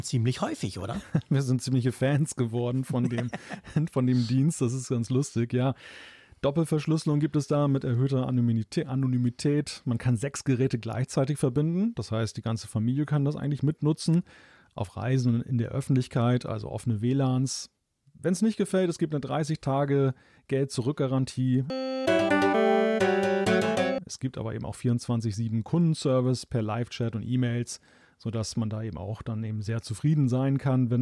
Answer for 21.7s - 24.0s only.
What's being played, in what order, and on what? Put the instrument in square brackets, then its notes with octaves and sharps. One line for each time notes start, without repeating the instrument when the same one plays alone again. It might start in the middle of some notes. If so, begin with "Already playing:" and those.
Already playing: [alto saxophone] C4
[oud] F#3 [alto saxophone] E4
[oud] G3
[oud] G3 [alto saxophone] D4
[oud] G3
[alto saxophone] A3
[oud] F#3 [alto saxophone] G3
[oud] F#3
[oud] F#3 [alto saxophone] A3
[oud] E3 [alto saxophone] A3
[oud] F#3 [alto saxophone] C4